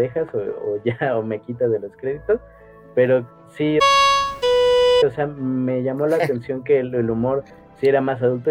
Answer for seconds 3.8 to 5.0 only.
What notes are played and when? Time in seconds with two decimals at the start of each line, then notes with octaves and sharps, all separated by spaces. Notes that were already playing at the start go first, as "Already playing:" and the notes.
Already playing: C#5
4.43 B4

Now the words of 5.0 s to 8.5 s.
o sea, me llamó la atención que el, humor sí era más adulto